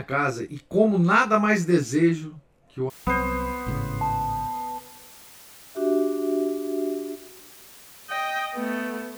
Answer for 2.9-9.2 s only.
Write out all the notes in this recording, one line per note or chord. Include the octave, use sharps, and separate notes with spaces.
C2 F#3 B3 C4 C5
G#1 A2 C#3
A5
D4 F#4 G4 E5
D#5 G5
A3 B3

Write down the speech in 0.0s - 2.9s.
casa, e como nada mais desejo que o